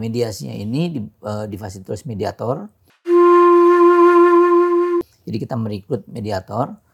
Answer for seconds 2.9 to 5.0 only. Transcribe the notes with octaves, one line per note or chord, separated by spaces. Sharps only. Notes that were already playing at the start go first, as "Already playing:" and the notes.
F4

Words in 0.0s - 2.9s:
mediasinya ini di, difasilitasi mediator.